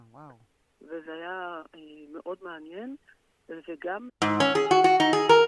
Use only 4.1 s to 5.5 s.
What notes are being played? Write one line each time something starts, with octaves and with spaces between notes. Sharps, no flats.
G#2
C#4
G#4
F#4
F#4
D#4
G#4
A#4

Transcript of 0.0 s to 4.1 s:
וואו. וזה היה אה, מאוד מעניין. וגם